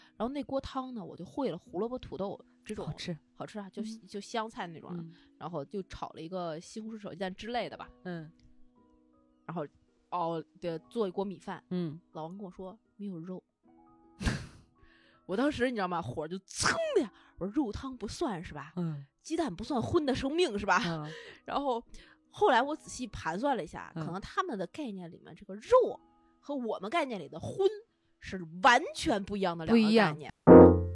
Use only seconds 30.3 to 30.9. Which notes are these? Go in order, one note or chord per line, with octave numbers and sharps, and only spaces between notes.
F2 F3 B3 D#4 A#4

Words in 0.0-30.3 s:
然后那锅汤呢，我就烩了胡萝卜、土豆这种好吃。好吃啊，就、嗯就香菜那种然后就炒了一个西红柿炒鸡蛋之类的吧，嗯然后熬的做一锅米饭。嗯，老王跟我说没有肉，我当时你知道吗？火就噌的呀，我说肉汤不算是吧？嗯鸡蛋不算荤的生命是吧？嗯然后后来我仔细盘算了一下，嗯可能他们的概念里面这个肉和我们概念里的荤是完全不一样的两个概不一样，念。